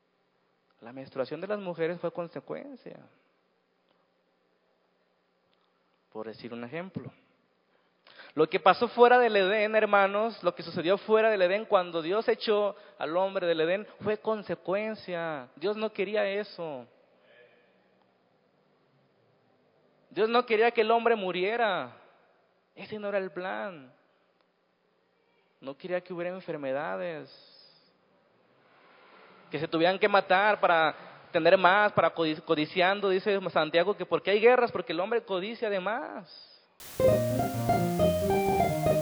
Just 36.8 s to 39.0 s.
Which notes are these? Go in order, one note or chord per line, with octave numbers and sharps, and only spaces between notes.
C5
A#2 D#5
C4
F5
A#2
F5
F3
F2 D#5
G3
G5
F2 G5
F5
D#3
D#5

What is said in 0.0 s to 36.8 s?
La menstruación de las mujeres fue consecuencia. Por decir un ejemplo. Lo que pasó fuera del Edén, hermanos, lo que sucedió fuera del Edén cuando Dios echó al hombre del Edén fue consecuencia. Dios no quería eso. Dios no quería que el hombre muriera. Ese no era el plan. No quería que hubiera enfermedades que se tuvieran que matar para tener más, para codiciando, dice Santiago, que porque hay guerras, porque el hombre codicia de más.